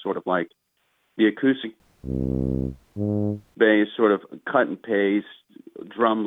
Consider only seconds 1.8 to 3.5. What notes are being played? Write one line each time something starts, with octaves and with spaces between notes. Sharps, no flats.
C2
G#2